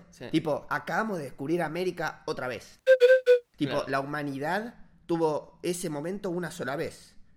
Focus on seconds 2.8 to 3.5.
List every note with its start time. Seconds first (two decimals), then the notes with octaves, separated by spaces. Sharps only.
2.87 C5
3.01 B4
3.07 C5
3.27 B4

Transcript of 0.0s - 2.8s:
Sí. Tipo, acabamos de descubrir América otra vez.